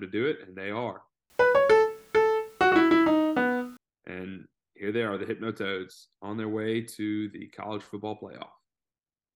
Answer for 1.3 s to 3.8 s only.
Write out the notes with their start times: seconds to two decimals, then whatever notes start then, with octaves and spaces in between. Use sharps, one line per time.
1.39 B4
1.55 C#5
1.69 A4
2.15 A4
2.61 F#4
2.72 F#4
2.76 E4
2.91 E4
3.06 D#4
3.36 B3